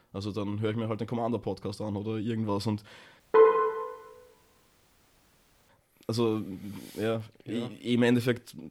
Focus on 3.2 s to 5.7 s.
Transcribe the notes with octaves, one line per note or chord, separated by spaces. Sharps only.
A4 B4 C6